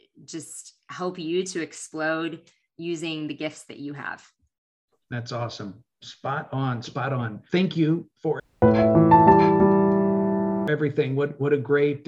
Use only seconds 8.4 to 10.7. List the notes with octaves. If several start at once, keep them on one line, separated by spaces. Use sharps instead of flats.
A2 B4
E5
E3
A5
G3 A5
G3